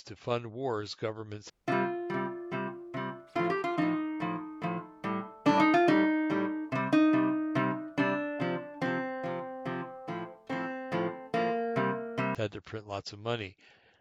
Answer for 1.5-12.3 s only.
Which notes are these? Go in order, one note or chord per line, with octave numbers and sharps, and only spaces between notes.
C3 G3 F4
C3 G3
C3 G3
C3 G3
A2 F3 F4
G4
F4
A2 F3 D#4
A2 F3
A2 F3
A2 G3
A2 G3 D4
D#4
F4
A2 G3 D#4
A2 G3
C3 G3
D#4
C3 G3
C3 G3
C3 G3 D4
C3 F3
C3 F3 C4
C3 F3
C3 F3
A2 F3
A2 F3 C4
A2 F3
A2 F3 A#3
C3 G3
C3 G3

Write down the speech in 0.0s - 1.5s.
to fund wars, governments